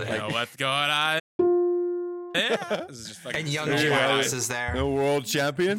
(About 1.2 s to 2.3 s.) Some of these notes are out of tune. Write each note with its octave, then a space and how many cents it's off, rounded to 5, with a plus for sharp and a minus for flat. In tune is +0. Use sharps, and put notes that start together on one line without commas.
F4 +15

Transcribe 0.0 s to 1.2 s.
there. You know, what's going on?